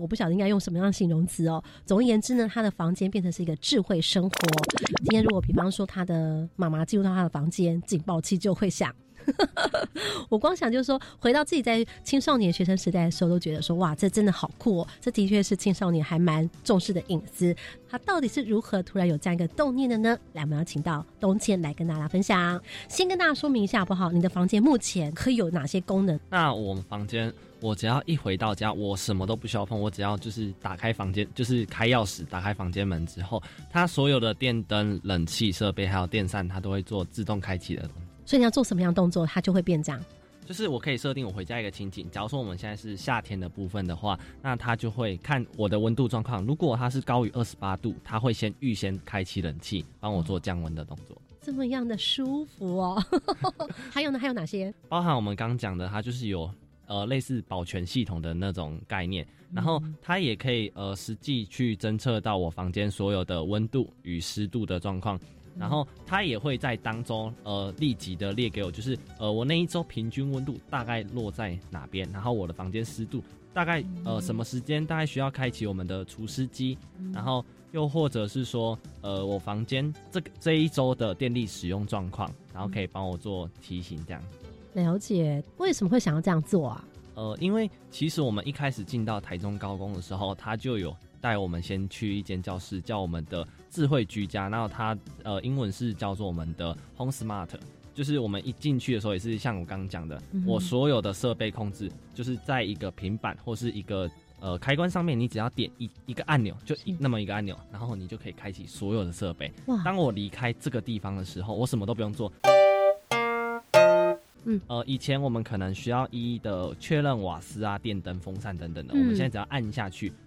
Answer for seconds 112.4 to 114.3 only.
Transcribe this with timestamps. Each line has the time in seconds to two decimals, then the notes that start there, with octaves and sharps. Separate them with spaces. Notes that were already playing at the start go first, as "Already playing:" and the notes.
112.44 G4 D5
113.11 A#3
113.74 F3 D#5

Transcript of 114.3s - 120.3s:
嗯，呃，以前我们可能需要一一的确认瓦斯啊、电灯、风扇等等的，我们现在只要按下去。